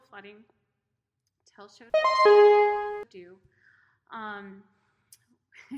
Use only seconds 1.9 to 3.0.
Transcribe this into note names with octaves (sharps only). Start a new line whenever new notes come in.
D#5
C6
C6
G#4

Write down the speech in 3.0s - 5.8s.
do. Um,